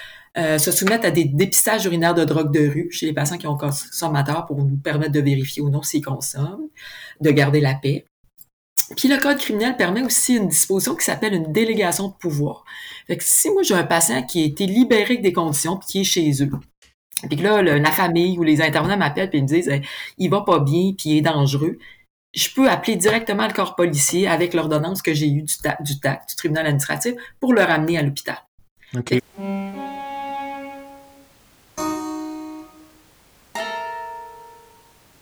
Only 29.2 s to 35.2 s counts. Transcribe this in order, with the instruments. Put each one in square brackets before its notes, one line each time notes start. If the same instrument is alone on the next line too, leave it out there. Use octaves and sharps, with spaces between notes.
[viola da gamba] G3
C#4
[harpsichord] D#4 F#4
[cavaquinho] A4 A#4 E5 A#5